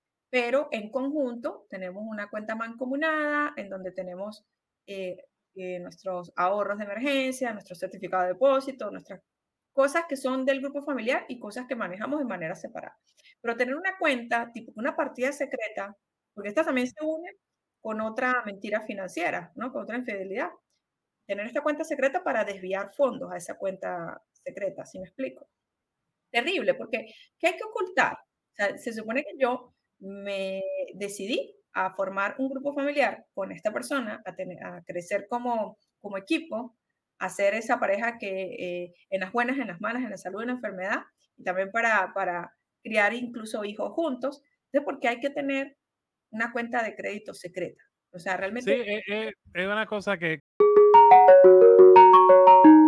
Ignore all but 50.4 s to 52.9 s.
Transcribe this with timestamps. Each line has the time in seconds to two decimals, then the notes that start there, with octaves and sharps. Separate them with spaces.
50.60 G#4
50.76 G#4
50.94 A#5
51.11 F#5
51.28 C#5
51.44 F#4
51.61 A#4
51.79 F#4
51.96 A#5
52.13 C#6
52.29 C#5
52.47 A#5
52.64 D#4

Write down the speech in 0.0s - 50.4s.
pero en conjunto tenemos una cuenta mancomunada en donde tenemos eh, eh, nuestros ahorros de emergencia, nuestro certificado de depósito, nuestras cosas que son del grupo familiar y cosas que manejamos de manera separada. Pero tener una cuenta, tipo una partida secreta, porque esta también se une con otra mentira financiera, ¿no? Con otra infidelidad. Tener esta cuenta secreta para desviar fondos a esa cuenta secreta, ¿sí me explico? Terrible, porque ¿qué hay que ocultar? O sea, se supone que yo me decidí a formar un grupo familiar con esta persona, a, tener, a crecer como, como equipo, a ser esa pareja que eh, en las buenas, en las malas, en la salud, en la enfermedad, y también para, para criar incluso hijos juntos. Entonces, porque hay que tener una cuenta de crédito secreta. O sea, realmente... Sí, es, eh, eh, es una cosa que,